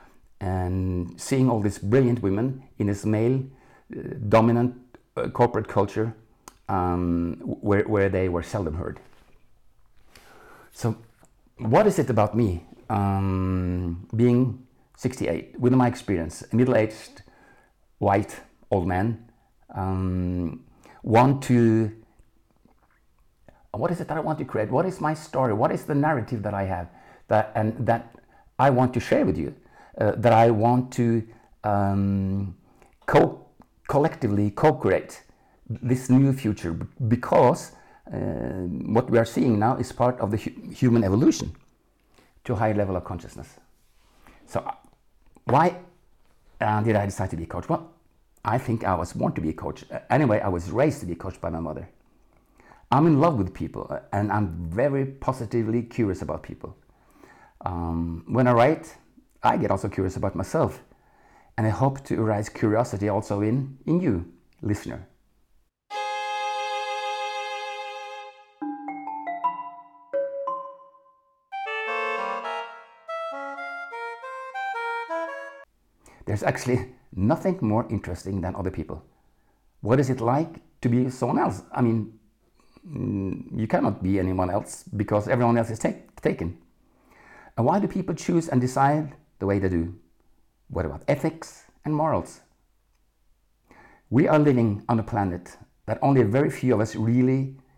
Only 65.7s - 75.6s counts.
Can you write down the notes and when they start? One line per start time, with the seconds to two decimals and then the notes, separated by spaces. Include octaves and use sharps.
65.90 G#4 C5
68.62 D4
68.88 G5
69.07 A5
69.27 F5
69.44 B5
70.14 C#5
70.47 C6
71.52 G5
71.66 A4 D5
71.87 A#3 C5 C#5
72.18 G3
72.44 A#4 E5 G#5
73.08 E5
73.32 C#4
73.57 F5
73.92 A#4
74.23 C5
74.54 G5
74.75 A#4
75.09 E4
75.28 C#5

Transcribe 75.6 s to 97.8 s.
There's actually nothing more interesting than other people. What is it like to be someone else? I mean, mm, you cannot be anyone else because everyone else is take, taken. And why do people choose and decide the way they do? What about ethics and morals? We are living on a planet that only a very few of us really